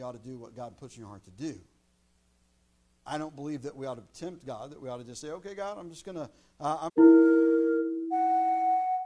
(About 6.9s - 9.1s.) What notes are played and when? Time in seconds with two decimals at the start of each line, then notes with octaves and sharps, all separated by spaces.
6.97 D#4 E4 A#4
8.11 F#5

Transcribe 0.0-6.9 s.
ought to do what God puts in your heart to do. I don't believe that we ought to tempt God, that we ought to just say, okay, God, I'm just going to, uh, I'm